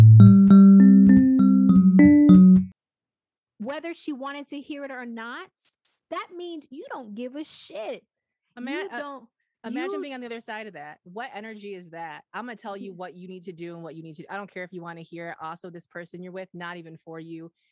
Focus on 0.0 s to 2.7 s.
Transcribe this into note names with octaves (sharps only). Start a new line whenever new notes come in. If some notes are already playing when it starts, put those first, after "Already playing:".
Already playing: A2
G3
G3
C4
C4
G3
F#3
D4
F#3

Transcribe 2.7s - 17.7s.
Whether she wanted to hear it or not, that means you don't give a shit. Man, you uh, don't. Imagine you, being on the other side of that. What energy is that? I'm gonna tell you mm-hmm. what you need to do and what you need to. I don't care if you want to hear it. Also, this person you're with, not even for you.